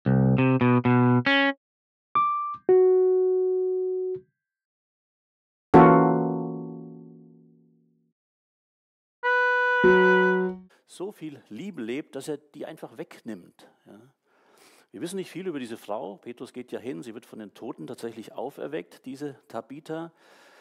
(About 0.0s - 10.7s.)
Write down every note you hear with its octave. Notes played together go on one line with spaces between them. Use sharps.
C2
C3
B2
B2
C#4
D6
F#4
E3 A#3 C#4 F4 F#4 A4
B4
F#3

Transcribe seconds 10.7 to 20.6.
so viel Liebe lebt, dass er die einfach wegnimmt? Ja? Wir wissen nicht viel über diese Frau. Petrus geht ja hin, sie wird von den Toten tatsächlich auferweckt, diese Tabitha.